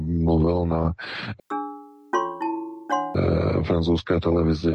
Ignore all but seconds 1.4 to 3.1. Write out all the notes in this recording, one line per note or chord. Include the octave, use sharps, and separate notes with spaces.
D4 G#4 E6
C#4 F4 A4 C#5 C6 C#6
E4 A5
D4 C#5 F#5 C6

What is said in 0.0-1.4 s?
mluvil na